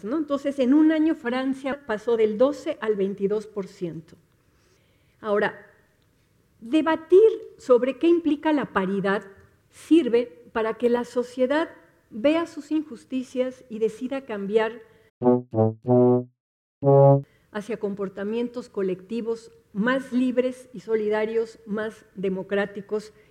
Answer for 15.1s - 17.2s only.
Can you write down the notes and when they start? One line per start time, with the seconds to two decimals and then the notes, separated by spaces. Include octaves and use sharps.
15.22 B2
15.54 A2
15.87 B2
16.83 C#3